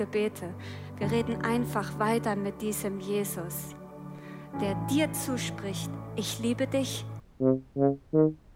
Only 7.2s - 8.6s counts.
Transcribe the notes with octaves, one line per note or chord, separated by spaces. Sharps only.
C3
C#3
D#3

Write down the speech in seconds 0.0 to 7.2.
Gebete. Wir reden einfach weiter mit diesem Jesus, der dir zuspricht, ich liebe dich,